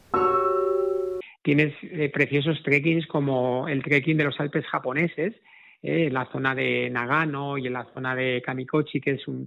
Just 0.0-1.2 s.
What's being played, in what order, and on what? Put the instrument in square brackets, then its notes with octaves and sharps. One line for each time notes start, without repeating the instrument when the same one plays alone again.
[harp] F#4 C#5 [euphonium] G4 [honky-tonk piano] E6